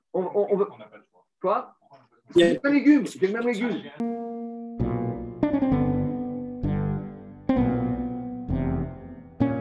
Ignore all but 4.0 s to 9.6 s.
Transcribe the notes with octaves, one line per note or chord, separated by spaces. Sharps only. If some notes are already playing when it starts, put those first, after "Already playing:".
Already playing: A#3
B1 A#2
D4
C#4
C4
G1 G2 D3 B3
G1 G2 D3
C4
B1 A#2 B3
F1 E2 C3
A#2 C#4